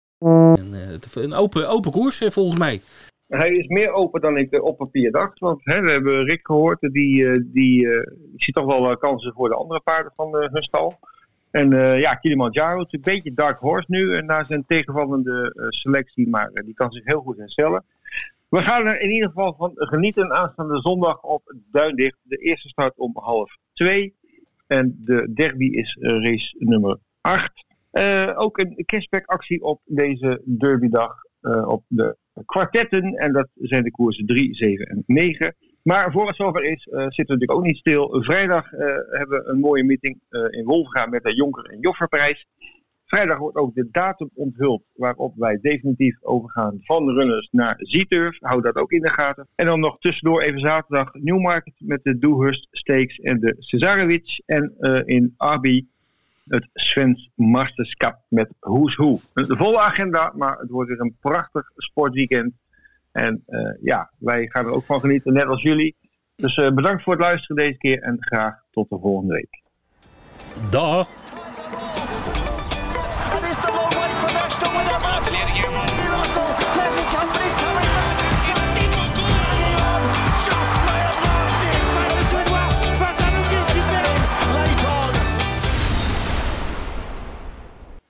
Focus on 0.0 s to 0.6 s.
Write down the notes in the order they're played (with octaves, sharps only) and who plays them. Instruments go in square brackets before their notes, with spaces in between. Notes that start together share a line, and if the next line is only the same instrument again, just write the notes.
[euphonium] E3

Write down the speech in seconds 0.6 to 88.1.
En, uh, een open, open koers volgens mij. Hij is meer open dan ik op papier dacht. Want hè, we hebben Rick gehoord, die, die ziet toch wel kansen voor de andere paarden van hun stal. En ja, Kilimanjaro is een beetje dark horse nu. En na zijn tegenvallende selectie, maar die kan zich heel goed herstellen. We gaan er in ieder geval van genieten aanstaande zondag op Duindicht. De eerste start om half twee. En de derby is race nummer 8. Uh, ook een cashback actie op deze derbydag uh, op de kwartetten. En dat zijn de koersen 3, 7 en 9. Maar voor het zover is, zitten we natuurlijk ook niet stil. Vrijdag hebben we een mooie meeting in Wolfga met de Jonker en Jofferprijs. Vrijdag wordt ook de datum onthuld waarop wij definitief overgaan van runners naar Z-Turf. Hou dat ook in de gaten. En dan nog tussendoor even zaterdag Newmarket met de Dewhurst Stakes en de Cesarewitz. En uh, in Arby het Svens Masters Cup met Who's Who. De volle agenda, maar het wordt weer een prachtig sportweekend. En uh, ja, wij gaan er ook van genieten, net als jullie. Dus uh, bedankt voor het luisteren deze keer en graag tot de volgende week. Dag!